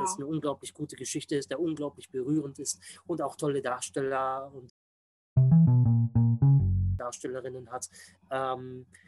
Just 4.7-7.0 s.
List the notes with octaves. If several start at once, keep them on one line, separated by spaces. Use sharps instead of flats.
C3
E3
B2
A#2
A#2
C#3
F#1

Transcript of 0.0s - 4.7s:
es eine unglaublich gute Geschichte ist, der unglaublich berührend ist und auch tolle Darsteller und